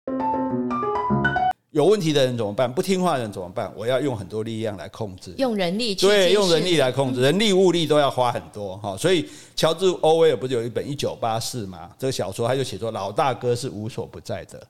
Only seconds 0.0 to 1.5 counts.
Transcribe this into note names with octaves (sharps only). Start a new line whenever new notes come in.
C4
A5
C4
B2
D6
G#4
B5
C#2
F#6
F#5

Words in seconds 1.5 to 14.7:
有问题的人怎么办？不听话的人怎么办？我要用很多力量来控制，用人力去对，用人力来控制，人力物力都要花很多哈。所以乔治·欧威尔不是有一本《一九八四》吗？这个小说他就写说，老大哥是无所不在的。